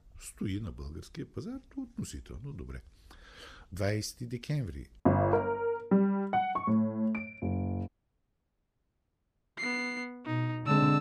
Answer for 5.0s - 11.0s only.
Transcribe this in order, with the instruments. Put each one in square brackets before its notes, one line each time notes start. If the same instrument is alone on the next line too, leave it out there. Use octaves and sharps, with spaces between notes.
[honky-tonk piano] G1
A#4
G3
F#5
C#6
A2
D7
F#1
[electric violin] B3 C7
[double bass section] B2 [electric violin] D#4
[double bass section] D3 G#3 C4 [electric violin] A5 E6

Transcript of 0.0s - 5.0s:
стои на българския пазар относително добре. 20 декември